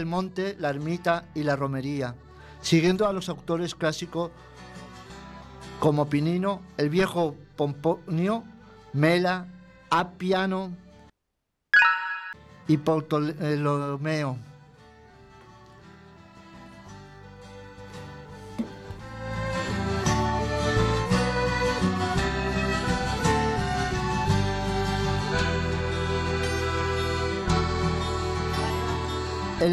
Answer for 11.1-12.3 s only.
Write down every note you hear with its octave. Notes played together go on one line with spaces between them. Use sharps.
A#5 E6 F#6 G#6 D#7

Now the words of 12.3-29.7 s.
y Ptolomeo. El